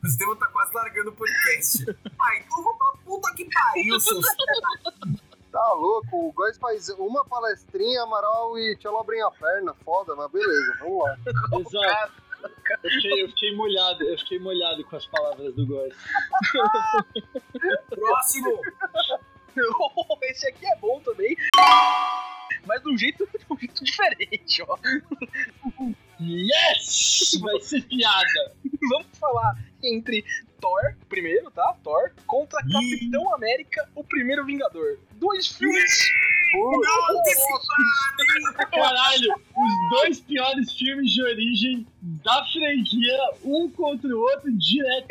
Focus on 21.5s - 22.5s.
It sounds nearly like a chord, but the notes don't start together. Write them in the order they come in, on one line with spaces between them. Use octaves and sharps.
C#6 F#5 G#5 B5 D6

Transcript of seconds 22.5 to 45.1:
mas de um jeito, de um jeito diferente, ó. Yes! Vai ser piada. Vamos falar entre Thor, primeiro, tá? Thor, contra Capitão América, o primeiro Vingador. Dois filmes. Antecipado, Caralho, os dois piores filmes de origem da franquia, um contra o outro, direto.